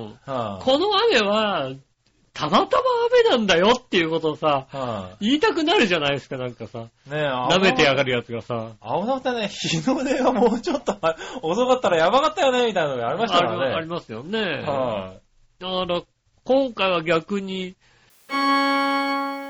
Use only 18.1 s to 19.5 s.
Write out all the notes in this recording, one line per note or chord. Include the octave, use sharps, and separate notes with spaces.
C#4 C#6